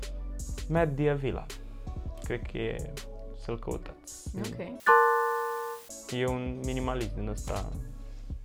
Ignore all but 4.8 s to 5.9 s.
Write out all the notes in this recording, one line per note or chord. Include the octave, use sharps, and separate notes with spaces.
A#4 A5 C6 D6 F#6 A6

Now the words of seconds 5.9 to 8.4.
E un minimalist din ăsta.